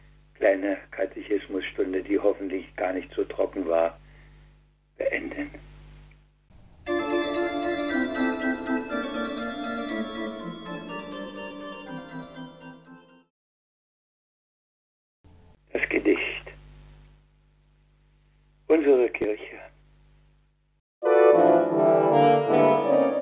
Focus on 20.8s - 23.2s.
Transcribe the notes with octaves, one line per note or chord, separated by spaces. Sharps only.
F4 F#4 A4 B4 D5
A2 E3 F3 D4 E4 F#4
D3 E3 G3 E4
D3 A#3
G#2 D3 G3 A#3 B3 E4
A#3 C4 C#4 D#4 C#5 D5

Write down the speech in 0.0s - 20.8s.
kleine Katechismusstunde, die hoffentlich gar nicht so trocken war, beenden. Unsere Kirche.